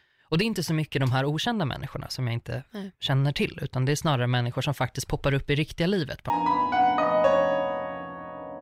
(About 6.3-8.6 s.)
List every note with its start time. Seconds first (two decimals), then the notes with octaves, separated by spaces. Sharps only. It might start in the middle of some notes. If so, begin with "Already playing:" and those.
Already playing: G#5 A#5
6.46 B5
6.72 F#5
6.98 D#5
7.24 C#5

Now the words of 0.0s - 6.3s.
och det är inte så mycket de här okända människorna som jag inte Nej. känner till, utan det är snarare människor som faktiskt poppar upp i riktiga livet på